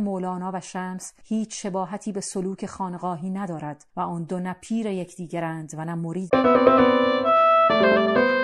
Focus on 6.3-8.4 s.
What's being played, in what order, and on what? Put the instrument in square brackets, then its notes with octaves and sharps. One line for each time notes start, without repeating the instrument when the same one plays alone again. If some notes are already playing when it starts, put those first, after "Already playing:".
[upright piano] C4 [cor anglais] D5
[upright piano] B3 [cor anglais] E5
[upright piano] C4 [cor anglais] D5
[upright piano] C4 [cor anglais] E5
[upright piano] B3 [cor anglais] D5
[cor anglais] E5
[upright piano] A3 [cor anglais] D5
[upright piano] G3 [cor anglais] C5
[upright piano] A3
[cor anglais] D5
D5
[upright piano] B3 [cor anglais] C5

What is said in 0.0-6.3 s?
مولانا و شمس هیچ شباهتی به سلوک خانقاهی ندارد و آن دو نه پیر یکدیگرند و نه مرید